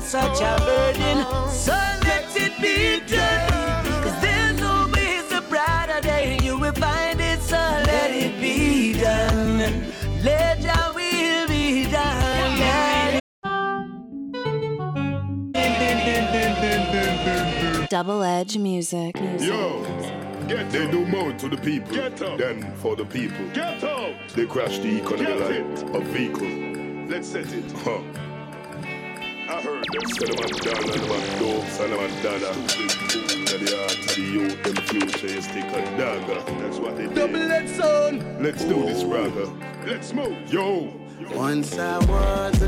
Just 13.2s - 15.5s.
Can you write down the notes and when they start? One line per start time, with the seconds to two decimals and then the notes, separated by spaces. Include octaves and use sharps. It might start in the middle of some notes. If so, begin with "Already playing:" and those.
13.44 F#3 G4
13.62 B3
13.78 F#3
13.95 A3
14.12 C#4
14.28 A3
14.34 B4
14.45 D3 A4
14.62 D3 A4
14.79 D3 F#4
14.95 G2 C#4
15.12 G2
15.28 C#4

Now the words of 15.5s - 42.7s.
Double Edge Music. Yo, get they do more to the people than for the people. Get out! They crash the economy like a vehicle. Let's set it. Huh. I heard them say them and down and them and dopes and them and dada. That the heart of the youth, them future is stick a dagger. That's what they do. Double edged son. Let's do this, brother. Let's move. Yo. Once I was a